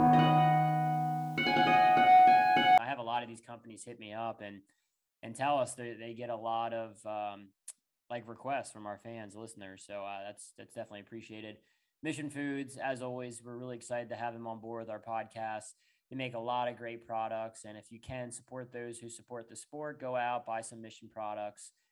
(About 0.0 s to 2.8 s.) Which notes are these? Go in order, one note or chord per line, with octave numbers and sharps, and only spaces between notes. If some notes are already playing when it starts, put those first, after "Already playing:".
Already playing: D#3 B3 F#4 C#5
D#5
F#5
F#5
G#5
F#5
D#5
F#5
G#5
F#5